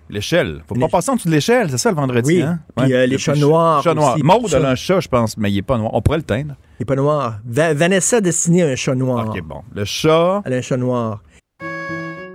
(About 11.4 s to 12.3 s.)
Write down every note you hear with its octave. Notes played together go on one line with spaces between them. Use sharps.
E3 C#5
E3
F#3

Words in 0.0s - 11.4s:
L'échelle. Faut pas passer en dessous de l'échelle, c'est ça le vendredi, Oui. hein? Puis, euh, les Le chats ch- noirs Chat noir. aussi, Maud, a un chat, je pense, mais il est pas noir. On pourrait le teindre. Il n'est pas noir. Va- Vanessa a dessiné un chat noir. OK, bon. Le chat. Elle a un chat noir.